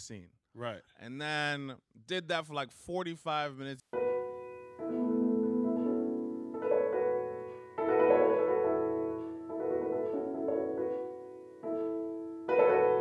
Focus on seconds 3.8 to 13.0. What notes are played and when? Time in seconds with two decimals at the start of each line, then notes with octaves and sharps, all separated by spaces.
3.93 F#4 B4
4.79 E4 A4
4.89 B3 E4
5.00 A3
5.10 B3
5.22 A3
5.43 B3
5.64 B3 E4
5.76 A4
5.86 C#4 F#4
6.54 A4
6.62 B4
6.71 A4 C#5
6.92 F#4 B4
7.78 E4 A4
7.88 F#4 B4
7.99 F#4 B4
8.10 A4 C#5
8.21 C#5
8.29 B4
8.39 A4
8.48 F#4 B4
8.63 E4 A4
9.49 E4 A4
9.60 F#4 B4
9.71 F#4 B4
9.81 F#4 B4
9.92 E4 A4
10.13 C#4 F#4
10.34 E4 A4
10.48 C#5
10.56 F#4 B4
10.77 F#4 B4
11.63 E4 A4
12.48 F#4 B4
12.58 A4 C#5
12.69 F#4 B4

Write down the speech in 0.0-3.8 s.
scene. Right. And then did that for like 45 minutes.